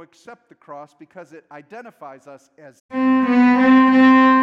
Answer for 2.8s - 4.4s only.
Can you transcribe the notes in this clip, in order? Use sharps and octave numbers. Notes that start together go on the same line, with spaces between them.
C4
B3
C4
C4